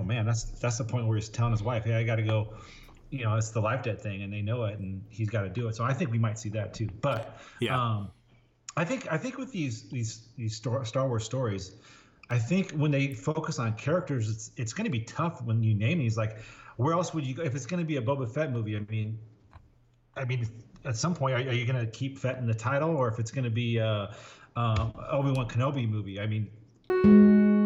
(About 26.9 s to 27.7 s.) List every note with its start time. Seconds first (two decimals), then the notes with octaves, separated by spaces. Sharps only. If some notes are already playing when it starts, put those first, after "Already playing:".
Already playing: F#4
27.04 G#3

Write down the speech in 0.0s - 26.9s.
oh man, that's that's the point where he's telling his wife, hey, I got to go. You know, it's the life debt thing, and they know it, and he's got to do it. So I think we might see that too. But Yeah. um, I think I think with these these these Star, Star Wars stories, I think when they focus on characters, it's it's going to be tough when you name these. Like, where else would you go if it's going to be a Boba Fett movie? I mean, I mean, at some point, are, are you going to keep Fett in the title, or if it's going to be a um, Obi Wan Kenobi movie? I mean,